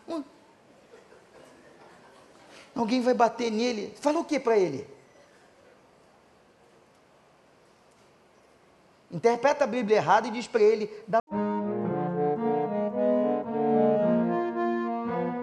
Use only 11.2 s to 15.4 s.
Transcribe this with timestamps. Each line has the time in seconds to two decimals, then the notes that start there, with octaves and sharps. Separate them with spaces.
11.30 G#3 D#4
11.57 A#2
11.83 D3 F3
12.11 D3
12.37 D3 A#3
12.65 G#3
12.91 G#3 B3
13.18 D3
13.45 D3 A#3
13.72 G#3
13.99 F3 A#3
14.26 F4
14.53 F4
14.80 A#3
15.07 F3 B3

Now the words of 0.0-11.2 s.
Hum. Alguém vai bater nele. Fala o que para ele? Interpreta a Bíblia errado e diz para ele: dá